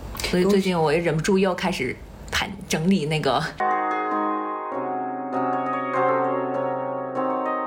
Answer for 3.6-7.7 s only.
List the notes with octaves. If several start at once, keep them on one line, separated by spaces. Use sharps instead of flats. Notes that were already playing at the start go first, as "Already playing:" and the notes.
Already playing: D#3 G#3 D#4 F#4 C5
G#4
G#4
D#3 G#3 D#4
C3 F#3 C#4 C#5
C3 F#3 C#4 D#5
C#5
D#5
C#5
C3 F#3 C#4 C5
A4
C#5
C3 F#3 C#4 C#5
D#3 F#3 C4 D#4 C#5
C#5
D#5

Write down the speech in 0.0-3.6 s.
所以最近我也忍不住又开始盘整理那个